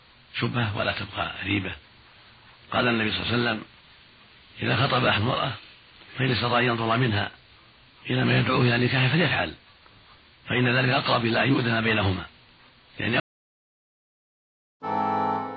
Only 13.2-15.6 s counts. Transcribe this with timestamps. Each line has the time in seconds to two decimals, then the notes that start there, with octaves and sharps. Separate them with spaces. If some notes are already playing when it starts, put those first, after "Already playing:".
14.82 G#2 E3 C4 A4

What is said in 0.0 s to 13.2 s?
شبهة ولا تبقى ريبة قال النبي صلى الله عليه وسلم إذا خطب أحد المرأة فإن استطاع أن ينظر منها إلى ما يدعوه إلى النكاح فليفعل فإن ذلك أقرب إلى أن يؤذن بينهما. يعني